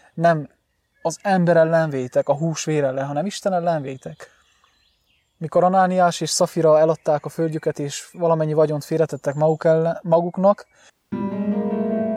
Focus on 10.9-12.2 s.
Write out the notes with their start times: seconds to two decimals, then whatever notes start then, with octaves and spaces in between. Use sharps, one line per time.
11.12 G3
11.32 G#3
11.51 A#3
11.70 A3
11.90 A3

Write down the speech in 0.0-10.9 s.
nem az ember ellen vétek, a húsvér ellen, hanem Isten ellen vétek. Mikor Anániás és Szafira eladták a földjüket, és valamennyi vagyont félretettek maguk ellen, maguknak.